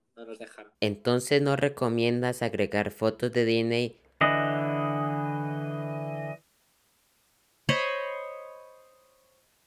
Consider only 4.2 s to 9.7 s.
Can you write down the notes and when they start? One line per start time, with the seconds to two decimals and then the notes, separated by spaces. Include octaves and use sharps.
4.21 D3 E3 D#5
7.69 C5 C#5 D#5 B5